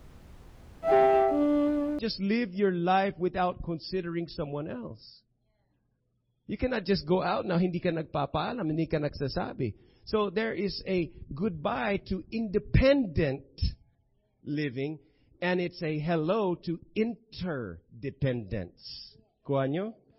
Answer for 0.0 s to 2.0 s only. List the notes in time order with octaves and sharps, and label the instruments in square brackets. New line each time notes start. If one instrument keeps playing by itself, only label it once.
[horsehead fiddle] G4 E5
D4